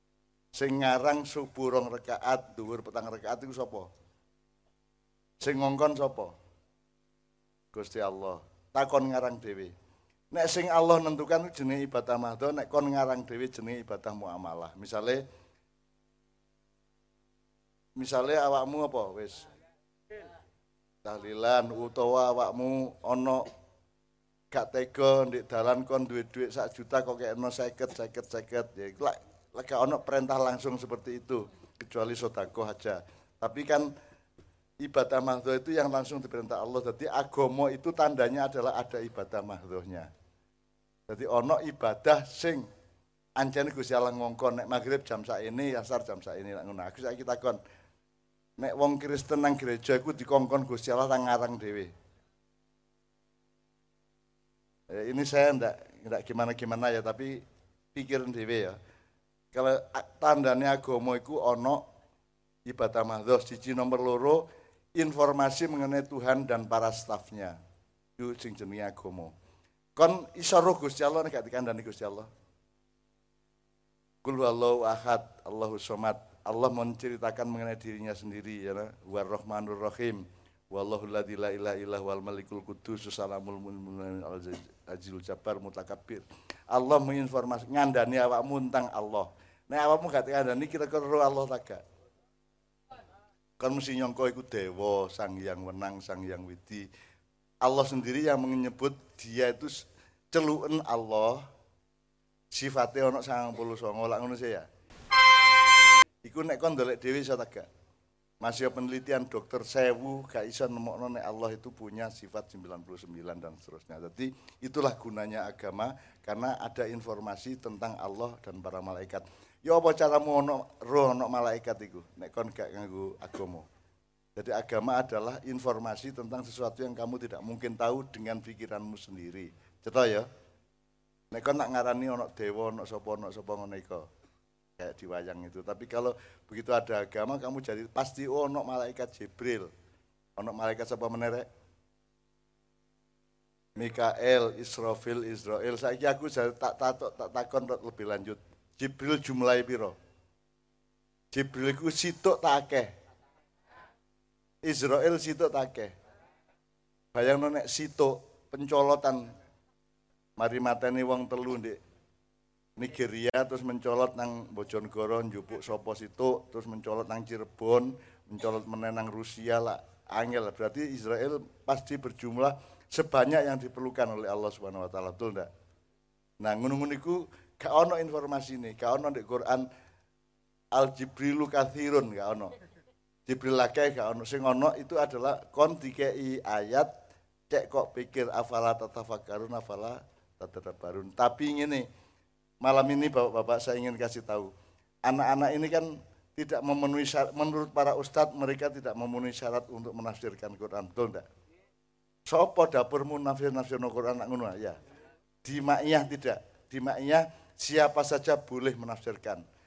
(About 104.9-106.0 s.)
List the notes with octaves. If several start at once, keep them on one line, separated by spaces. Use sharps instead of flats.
C4 G4 C5 C6
C5 C6